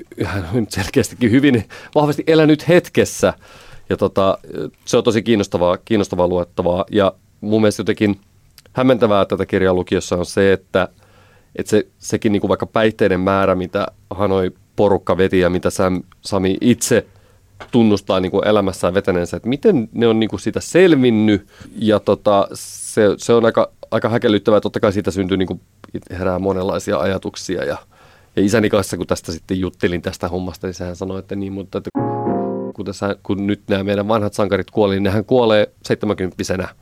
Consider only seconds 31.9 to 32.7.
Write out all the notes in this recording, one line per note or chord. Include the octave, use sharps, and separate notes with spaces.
A#2 G#3 C#4
G3 C4 F4 A#4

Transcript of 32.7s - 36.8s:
kun, tässä, kun nyt nämä meidän vanhat sankarit kuoli, niin nehän kuolee 70